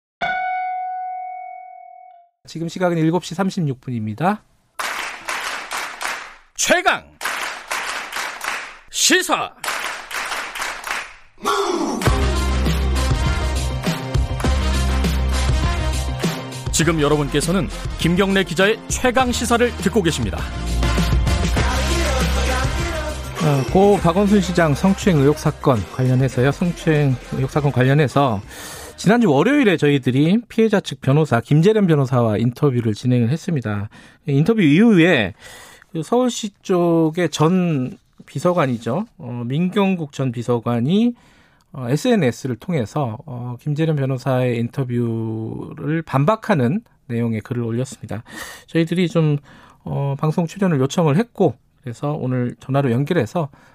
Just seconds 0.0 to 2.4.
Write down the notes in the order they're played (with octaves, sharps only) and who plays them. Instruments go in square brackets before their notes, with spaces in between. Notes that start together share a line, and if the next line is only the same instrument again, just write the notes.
[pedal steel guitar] F5 F#5 F#6